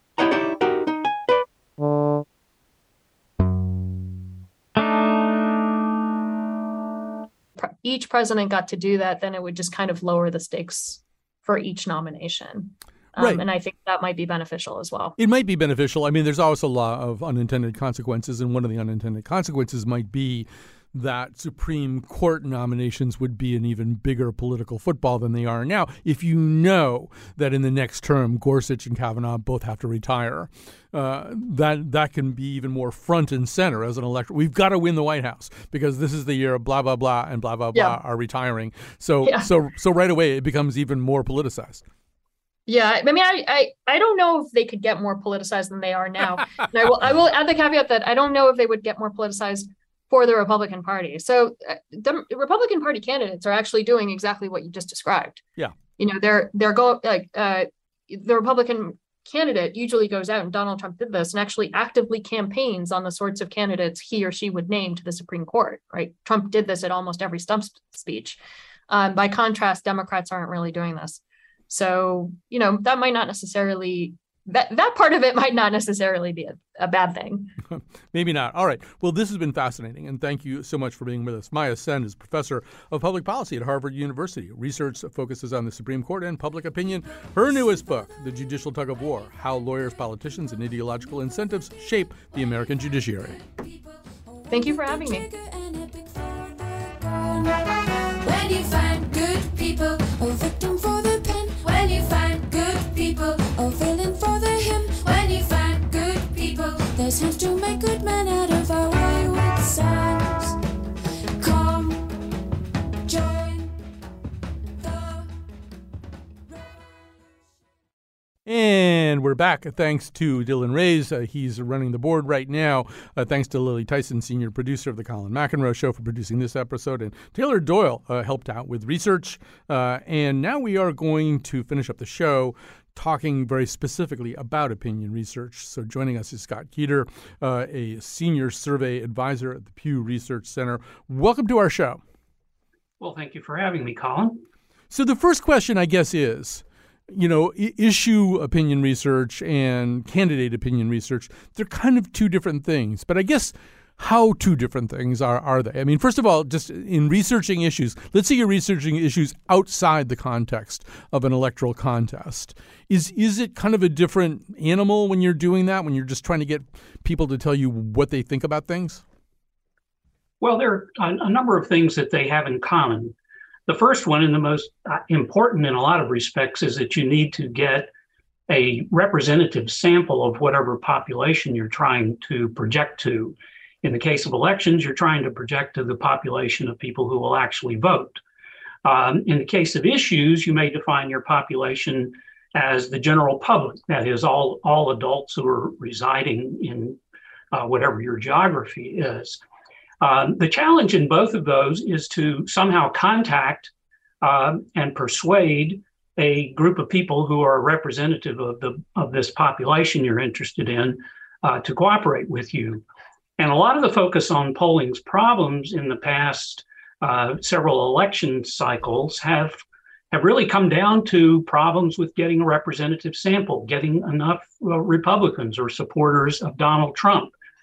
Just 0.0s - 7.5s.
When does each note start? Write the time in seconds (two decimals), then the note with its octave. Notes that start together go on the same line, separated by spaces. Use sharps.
0.18 E4 G4 C#5 D#5 F#5 A#5
0.31 D#4 E4 G4 C#5 D5
0.61 D#4 F#4 G4 A#4
0.87 D#4
1.05 G#5
1.29 B4 D5
1.80 D3
3.40 F#2
4.77 A3 D4 D#4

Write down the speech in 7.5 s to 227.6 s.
pre- each president got to do that, then it would just kind of lower the stakes for each nomination. Um, right. And I think that might be beneficial as well. It might be beneficial. I mean, there's always a lot of unintended consequences, and one of the unintended consequences might be that Supreme Court nominations would be an even bigger political football than they are now if you know that in the next term Gorsuch and Kavanaugh both have to retire. Uh, that that can be even more front and center as an elector. We've got to win the White House because this is the year of blah blah blah and blah blah blah are retiring. So yeah. so so right away it becomes even more politicized. Yeah, I mean, I, I I don't know if they could get more politicized than they are now. and I will I will add the caveat that I don't know if they would get more politicized for the Republican Party. So uh, the Republican Party candidates are actually doing exactly what you just described. Yeah. You know, they're they're going like uh, the Republican candidate usually goes out and Donald Trump did this and actually actively campaigns on the sorts of candidates he or she would name to the Supreme Court, right? Trump did this at almost every stump speech. Um, by contrast, Democrats aren't really doing this. So, you know, that might not necessarily that that part of it might not necessarily be a, a bad thing. Maybe not. All right. Well, this has been fascinating, and thank you so much for being with us. Maya Sen is professor of public policy at Harvard University. Research focuses on the Supreme Court and public opinion. Her newest book, The Judicial Tug of War: How Lawyers, Politicians, and Ideological Incentives Shape the American Judiciary. Thank you for having me. When you find good people, a victim for the pen. When you find good people, a villain for the hymn. When you find good people, there's hands to make good men out of our wayward sons. And we're back. Thanks to Dylan Reyes. Uh, he's running the board right now. Uh, thanks to Lily Tyson, senior producer of the Colin McEnroe Show, for producing this episode. And Taylor Doyle uh, helped out with research. Uh, and now we are going to finish up the show talking very specifically about opinion research. So joining us is Scott Keeter, uh, a senior survey advisor at the Pew Research Center. Welcome to our show. Well, thank you for having me, Colin. So the first question, I guess, is you know, issue opinion research and candidate opinion research, they're kind of two different things. But I guess how two different things are are they? I mean, first of all, just in researching issues, let's say you're researching issues outside the context of an electoral contest. Is is it kind of a different animal when you're doing that? When you're just trying to get people to tell you what they think about things? Well, there are a, number of things that they have in common. The first one, and the most uh, important in a lot of respects, is that you need to get a representative sample of whatever population you're trying to project to. In the case of elections, you're trying to project to the population of people who will actually vote. Um, in the case of issues, you may define your population as the general public, that is, all, all adults who are residing in uh, whatever your geography is. Um, the challenge in both of those is to somehow contact uh, and persuade a group of people who are representative of the of this population you're interested in uh, to cooperate with you. And a lot of the focus on polling's problems in the past uh, several election cycles have have really come down to problems with getting a representative sample, getting enough uh, Republicans or supporters of Donald Trump